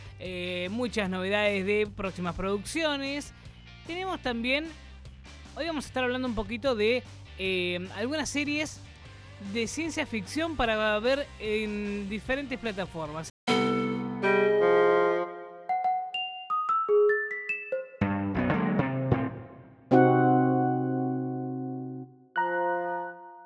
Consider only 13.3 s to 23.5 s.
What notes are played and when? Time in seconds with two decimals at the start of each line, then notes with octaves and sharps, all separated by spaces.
13.48 C2 B3 A4
14.23 G3 G#4 D#5
14.61 F3
15.69 F#5
15.84 F#5
16.14 F7
16.50 D#6
16.69 E6
16.89 G#4
17.09 A6
17.31 B6
17.49 E7
17.72 C5
18.01 G2
18.34 B1 F#2 B3
18.54 D3 F#3 G#3 A#3
18.79 C3
19.11 A2 C4
19.91 C3 C4 D#4 F#4 F#5
22.36 F3 A#5 F#6